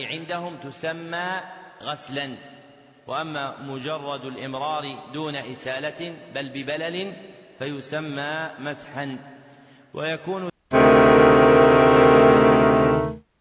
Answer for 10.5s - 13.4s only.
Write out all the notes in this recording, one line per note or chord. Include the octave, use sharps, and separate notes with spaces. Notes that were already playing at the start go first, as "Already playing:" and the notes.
D2 C3 D#3 A3 A#4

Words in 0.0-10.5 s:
عندهم تسمى غسلا. وأما مجرد الإمرار دون إسالة بل ببلل فيسمى مسحا. ويكون